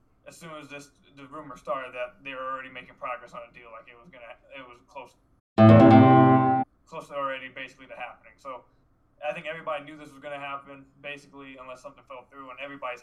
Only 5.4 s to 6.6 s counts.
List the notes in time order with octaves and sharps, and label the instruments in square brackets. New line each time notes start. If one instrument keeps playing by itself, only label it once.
[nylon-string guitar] A2
E2
C3
C3